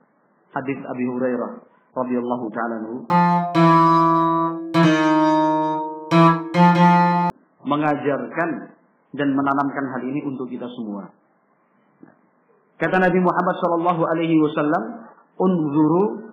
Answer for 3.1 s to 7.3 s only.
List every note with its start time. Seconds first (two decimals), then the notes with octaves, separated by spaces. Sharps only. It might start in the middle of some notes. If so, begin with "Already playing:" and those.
Already playing: F3
3.55 E3
4.74 E3
4.83 D#3
6.11 E3
6.54 F3
6.75 F3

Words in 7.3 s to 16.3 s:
mengajarkan dan menanamkan hal ini untuk kita semua. Kata Nabi Muhammad sallallahu alaihi wasallam, "Unzuru